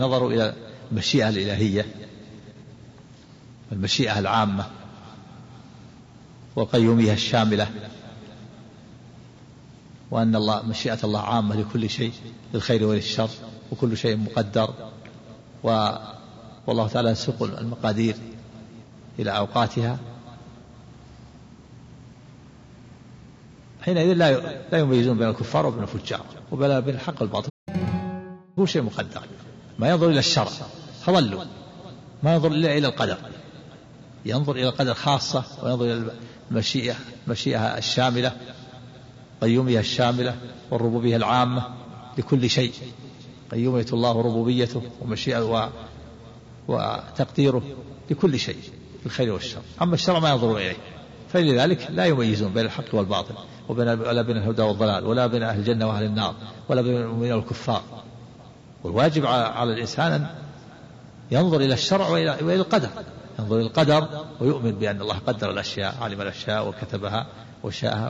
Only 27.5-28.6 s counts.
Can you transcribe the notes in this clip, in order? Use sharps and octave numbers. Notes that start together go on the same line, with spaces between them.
G3
F#3
A#2
F#3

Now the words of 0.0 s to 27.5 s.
نظروا إلى المشيئة الإلهية. المشيئة العامة وقيوميها الشاملة وأن الله مشيئة الله عامة لكل شيء للخير وللشر وكل شيء مقدر و والله تعالى يسوق المقادير إلى أوقاتها. حينئذ لا لا يميزون بين الكفار وبين الفجار وبين الحق والباطل